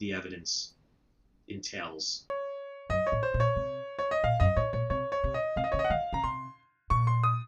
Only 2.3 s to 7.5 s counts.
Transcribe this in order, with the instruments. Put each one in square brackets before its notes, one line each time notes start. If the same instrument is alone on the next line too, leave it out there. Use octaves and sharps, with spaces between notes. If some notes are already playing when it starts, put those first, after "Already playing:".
Already playing: [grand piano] C#5
[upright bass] F#2 [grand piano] D#5
[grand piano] C#5
[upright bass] A2
[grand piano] C5
[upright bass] A#2
[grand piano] C#5
[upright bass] C3
[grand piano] C#5
D#5
[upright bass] A#2 [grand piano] F5
[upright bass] F#2 [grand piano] D#5
[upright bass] A2 [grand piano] C#5
[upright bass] A#2 [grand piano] C#5
[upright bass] C3 [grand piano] C#5
[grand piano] C#5
[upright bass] C3
[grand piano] D#5
[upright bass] C3 [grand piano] F5
[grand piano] D#5
[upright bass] C#3 [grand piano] C#5
[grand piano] D#5
F#5
[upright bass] D#3 [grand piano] F5
[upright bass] C#3 [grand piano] A#5
[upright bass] C3 [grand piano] C6
[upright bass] A#2 [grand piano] C#6
[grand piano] C6
D#6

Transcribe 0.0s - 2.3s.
the evidence entails